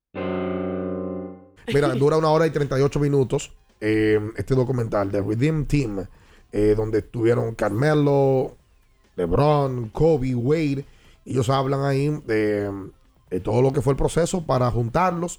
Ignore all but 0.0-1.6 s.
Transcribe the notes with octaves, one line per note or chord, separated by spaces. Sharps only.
F#2 D4 G4 C5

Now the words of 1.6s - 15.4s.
Mira, dura una hora y 38 minutos eh, este documental de Redeem Team, eh, donde estuvieron Carmelo, LeBron, Kobe, Wade. Y ellos hablan ahí de, de todo lo que fue el proceso para juntarlos.